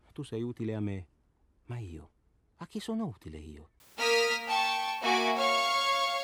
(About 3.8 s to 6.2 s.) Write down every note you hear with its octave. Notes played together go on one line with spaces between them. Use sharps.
A#3 A#4 D#6 F6 B6
G5 A5 C#6
A#3 F#4 E5 G#5 D6 D7
C#5 F5 C#6 F6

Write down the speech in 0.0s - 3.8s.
Tu sei utile a me. Ma io? A chi sono utile io?